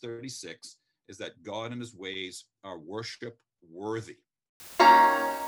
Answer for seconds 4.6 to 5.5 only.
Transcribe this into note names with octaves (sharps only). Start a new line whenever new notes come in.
D#3 A#3 C#4 D#4 A#5